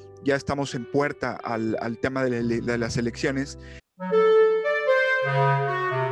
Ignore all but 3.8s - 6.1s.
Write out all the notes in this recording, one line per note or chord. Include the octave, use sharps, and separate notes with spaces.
F#3
A4
D5
C5
C#3
F#4
C3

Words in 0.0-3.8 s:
Ya estamos en puerta al, tema de, de, las elecciones